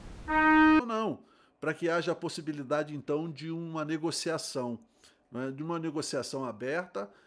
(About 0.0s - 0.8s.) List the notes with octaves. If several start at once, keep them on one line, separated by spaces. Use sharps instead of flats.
D#4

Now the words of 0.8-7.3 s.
ou não, para que haja a possibilidade então de uma negociação, né, de uma negociação aberta